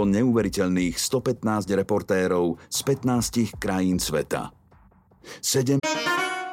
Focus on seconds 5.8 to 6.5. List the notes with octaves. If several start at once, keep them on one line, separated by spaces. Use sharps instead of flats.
D#4
A#3
F4
F#4